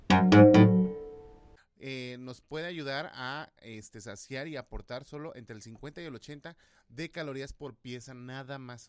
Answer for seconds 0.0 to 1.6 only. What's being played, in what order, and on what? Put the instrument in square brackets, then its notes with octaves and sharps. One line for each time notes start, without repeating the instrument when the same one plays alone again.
[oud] F#2 [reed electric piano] F#3
[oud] G#2 [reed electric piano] D#4
[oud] A2 [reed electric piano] F#3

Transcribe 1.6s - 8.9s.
Eh, nos puede ayudar a este, saciar y aportar solo entre el 50 y el 80 de calorías por pieza, nada más.